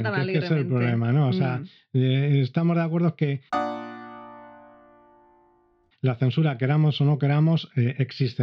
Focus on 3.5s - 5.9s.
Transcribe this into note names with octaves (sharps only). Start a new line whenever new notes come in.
A#2 D4 F#5 D#6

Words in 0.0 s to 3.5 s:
no que es que el problema, ¿no? O sea, Mm. eh, estamos de acuerdo que